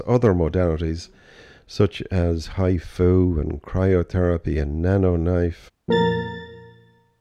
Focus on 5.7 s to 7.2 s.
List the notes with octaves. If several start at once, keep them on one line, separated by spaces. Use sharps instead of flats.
F2 A#2 A#4 A#5 A6